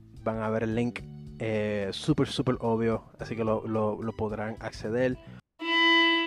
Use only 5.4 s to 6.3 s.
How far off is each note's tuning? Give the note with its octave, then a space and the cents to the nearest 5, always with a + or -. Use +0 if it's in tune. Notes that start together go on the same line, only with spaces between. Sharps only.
E4 +15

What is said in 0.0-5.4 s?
van a ver el link eh, súper, súper obvio. Así que lo, lo, podrán acceder